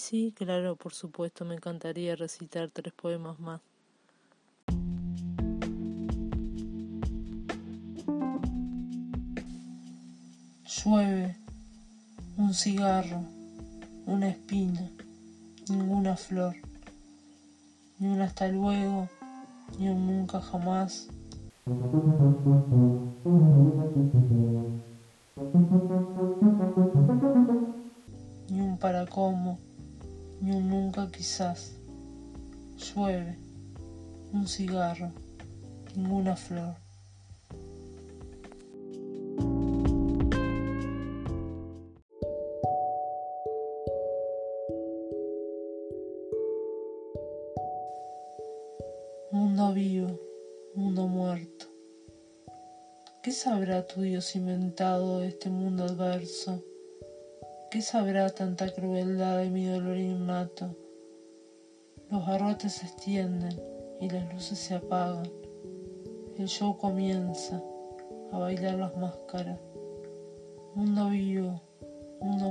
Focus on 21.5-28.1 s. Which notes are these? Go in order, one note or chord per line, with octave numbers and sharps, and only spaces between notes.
B2
B2
D#3
D#3
C#3
C#3
B2
F3
D#3
C#3
D#3
D#3
C#3
B2
A#2
C#3
F3
F#3
F#3
F#3
G#3
F#3
F#3
C#3
B3
C#4
B3
A#3